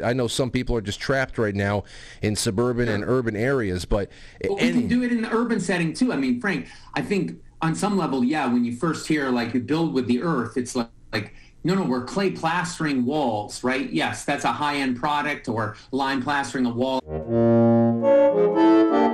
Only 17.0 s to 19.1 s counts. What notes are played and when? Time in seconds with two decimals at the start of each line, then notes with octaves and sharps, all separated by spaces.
17.03 D#2
17.25 A#2
18.02 D4 C#5
18.30 F3 G#3
18.55 E4 A4
18.91 A#3 D4 G4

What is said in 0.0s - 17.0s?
I know some people are just trapped right now in suburban and urban areas but well, we can do it in the urban setting too. I mean frank i think on some level yeah when you first hear like you build with the earth it's like like no, no, we're clay plastering walls, right? Yes, that's a high-end product or lime plastering a wall.